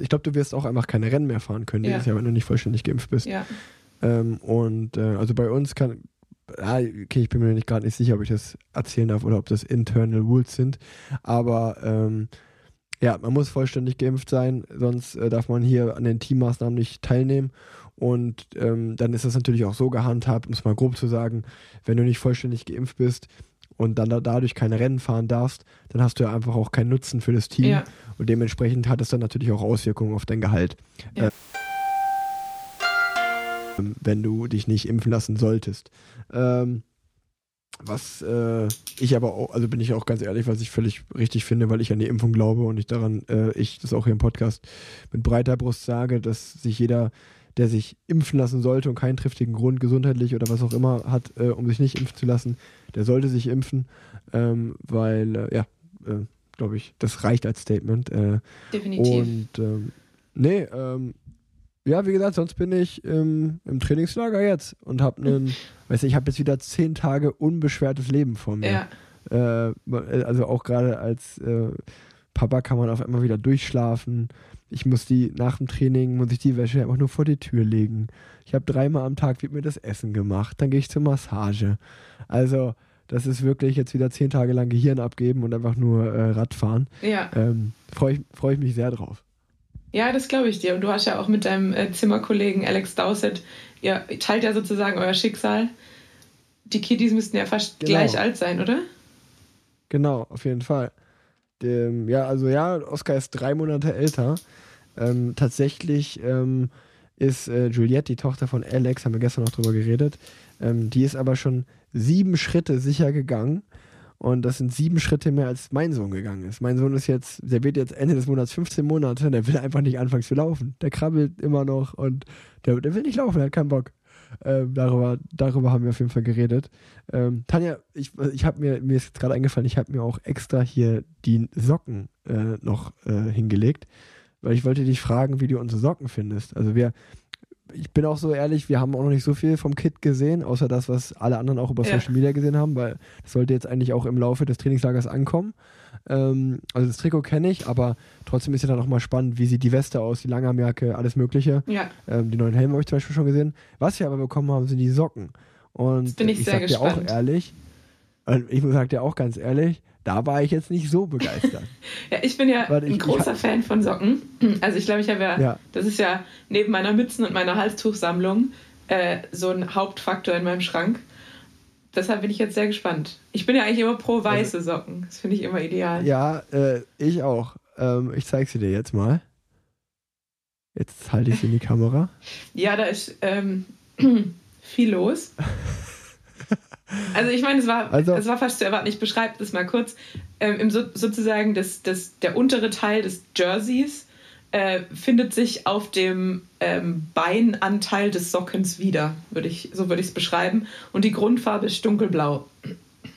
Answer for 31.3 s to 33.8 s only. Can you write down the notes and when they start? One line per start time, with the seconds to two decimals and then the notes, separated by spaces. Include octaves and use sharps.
31.54 G5
32.80 G4 F5 F6
33.16 A#3 F4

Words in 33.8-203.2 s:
ähm, wenn du dich nicht impfen lassen solltest. Ähm, was äh, ich aber auch, also bin ich auch ganz ehrlich, was ich völlig richtig finde, weil ich an die Impfung glaube und ich daran, äh, ich das auch hier im Podcast mit breiter Brust sage, dass sich jeder, der sich impfen lassen sollte und keinen triftigen Grund gesundheitlich oder was auch immer hat, äh, um sich nicht impfen zu lassen, der sollte sich impfen, ähm, weil, äh, ja, äh, glaube ich, das reicht als Statement. Äh, Definitiv. Und ähm, nee, ähm, ja, wie gesagt, sonst bin ich im, im Trainingslager jetzt und habe einen, weiß ich, ich habe jetzt wieder zehn Tage unbeschwertes Leben vor mir. Ja. Äh, also auch gerade als äh, Papa kann man auf einmal wieder durchschlafen. Ich muss die nach dem Training muss ich die Wäsche einfach nur vor die Tür legen. Ich habe dreimal am Tag wird mir das Essen gemacht. Dann gehe ich zur Massage. Also das ist wirklich jetzt wieder zehn Tage lang Gehirn abgeben und einfach nur äh, Radfahren. Ja. Ähm, Freue ich, freu ich mich sehr drauf. Ja, das glaube ich dir. Und du hast ja auch mit deinem äh, Zimmerkollegen Alex Dowsett, ihr teilt ja sozusagen euer Schicksal. Die Kiddies müssten ja fast genau. gleich alt sein, oder? Genau, auf jeden Fall. Dem, ja, also ja, Oscar ist drei Monate älter. Ähm, tatsächlich ähm, ist äh, Juliette, die Tochter von Alex, haben wir gestern noch drüber geredet, ähm, die ist aber schon sieben Schritte sicher gegangen und das sind sieben Schritte mehr, als mein Sohn gegangen ist. Mein Sohn ist jetzt, der wird jetzt Ende des Monats 15 Monate, der will einfach nicht anfangen zu laufen. Der krabbelt immer noch und der, der will nicht laufen, der hat keinen Bock. Ähm, darüber, darüber haben wir auf jeden Fall geredet. Ähm, Tanja, ich, ich habe mir, mir ist jetzt gerade eingefallen, ich habe mir auch extra hier die Socken äh, noch äh, hingelegt, weil ich wollte dich fragen, wie du unsere Socken findest. Also wir, ich bin auch so ehrlich, wir haben auch noch nicht so viel vom Kit gesehen, außer das, was alle anderen auch über ja. Social Media gesehen haben, weil das sollte jetzt eigentlich auch im Laufe des Trainingslagers ankommen. Ähm, also das Trikot kenne ich, aber trotzdem ist ja dann auch mal spannend, wie sieht die Weste aus, die Langarmjacke, alles Mögliche. Ja. Ähm, die neuen Helme habe ich zum Beispiel schon gesehen. Was wir aber bekommen haben, sind die Socken. Und das bin ich, ich sehr sag gespannt. dir auch ehrlich, ich sag dir auch ganz ehrlich, da war ich jetzt nicht so begeistert. ja, ich bin ja ich, ein großer ich, Fan von Socken. Also ich glaube, ich habe ja, ja, das ist ja neben meiner Mützen und meiner Halstuchsammlung äh, so ein Hauptfaktor in meinem Schrank. Deshalb bin ich jetzt sehr gespannt. Ich bin ja eigentlich immer pro weiße also, Socken. Das finde ich immer ideal. Ja, äh, ich auch. Ähm, ich zeige sie dir jetzt mal. Jetzt halte ich sie in die Kamera. ja, da ist ähm, viel los. Also ich meine, es war, also, es war fast zu erwarten. Ich beschreibe das mal kurz. Ähm, im so, sozusagen das, das, der untere Teil des Jerseys äh, findet sich auf dem ähm, Beinanteil des Sockens wieder, würde ich, so würde ich es beschreiben. Und die Grundfarbe ist dunkelblau.